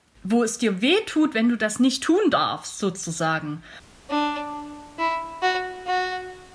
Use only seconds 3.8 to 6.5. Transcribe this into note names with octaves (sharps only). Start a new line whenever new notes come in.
D4
E4
F#4
F#4